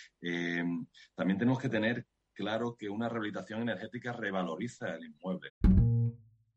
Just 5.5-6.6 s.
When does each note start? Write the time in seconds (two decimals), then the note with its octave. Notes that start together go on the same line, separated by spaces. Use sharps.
5.64 F#3
5.71 F#2
5.77 A#2